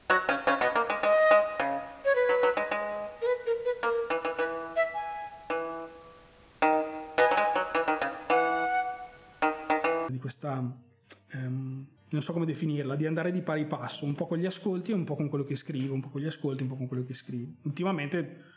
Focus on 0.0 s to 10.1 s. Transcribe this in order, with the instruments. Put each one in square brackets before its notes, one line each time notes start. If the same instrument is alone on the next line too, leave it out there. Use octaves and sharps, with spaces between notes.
[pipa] F#3 F#4
C#3 C#4
C#3 C#4
B2 B3
A#3
G#3
[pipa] G#3 [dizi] D#5
[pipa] G#3
C#3
[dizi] C#5
B4
[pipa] F#3
F#3
G#3
G#3
[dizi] A#4
B4
A#4
B4
[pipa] A#3 [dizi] A#4
[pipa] E3
E3
[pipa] E3 [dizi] B4
[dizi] E5
G#5
[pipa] E3
D#3
[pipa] B2 B3 [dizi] G#5
[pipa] F#3
G#3
F#3
E3
D#3
C#3
[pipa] E3 [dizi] F#5
[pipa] D#3
D#3
E3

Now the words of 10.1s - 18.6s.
di questa... Um, non so come definirla, di andare di pari passo, un po' con gli ascolti e un po' con quello che scrivo, un po' con gli ascolti un po' con quello che scrivo. Ultimamente